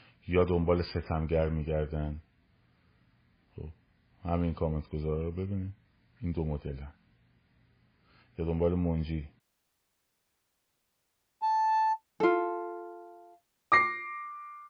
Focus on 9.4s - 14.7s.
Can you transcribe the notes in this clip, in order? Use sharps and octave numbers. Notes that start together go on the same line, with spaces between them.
A5
F4 A4
D6 A#6 C7